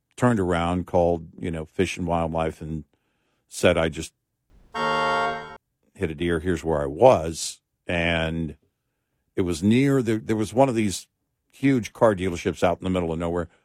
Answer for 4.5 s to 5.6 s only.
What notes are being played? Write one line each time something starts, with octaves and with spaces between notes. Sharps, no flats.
D#2 A4 F5 A#5 C#6 G6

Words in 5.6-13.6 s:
hit a deer. Here's where I was. And it was near, the, there was one of these huge car dealerships out in the middle of nowhere